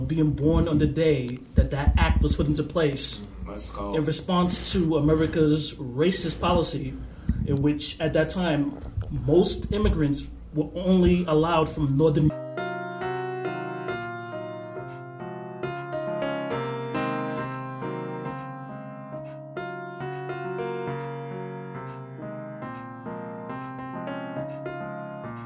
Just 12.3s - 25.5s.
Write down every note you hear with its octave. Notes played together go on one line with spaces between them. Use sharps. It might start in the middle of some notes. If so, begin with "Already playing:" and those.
Already playing: C3 D#4
F#3 F4
C3 F#4
D#3 F#3 F4
A#2 F4
F#3 D#4
C3 F4
F3 G#3 F#4
C#3 F4
D#4
F3 G#3
C#4
C3 A#3
D#3 G#3 C4
C3 C4
D#3 F#3 A#3
C#3 C4
G#3
C#3 D#4
F#3 F4
C#3 F#4
F4
F#3
A#3
C#3
F#3
C3
D#3 G#3
A#2 C4
F3 G#3 A#3
C3 C4
C4
F3 G#3
C#4
C#3 D#4
F4
F3 G#3
A#2